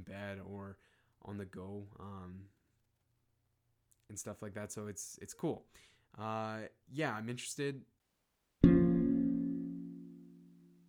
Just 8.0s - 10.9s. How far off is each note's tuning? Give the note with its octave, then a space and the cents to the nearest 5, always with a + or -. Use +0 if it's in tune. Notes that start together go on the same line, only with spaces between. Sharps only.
F3 -15 A#3 +0 C#4 +0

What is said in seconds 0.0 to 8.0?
bed or on the go, um, and stuff like that. So it's it's cool. Uh, yeah, I'm interested